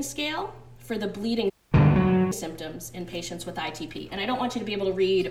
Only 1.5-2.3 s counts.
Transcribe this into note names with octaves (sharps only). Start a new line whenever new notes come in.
D2 G2 B2 D3
F#3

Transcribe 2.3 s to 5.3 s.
symptoms in patients with ITP. And I don't want you to be able to read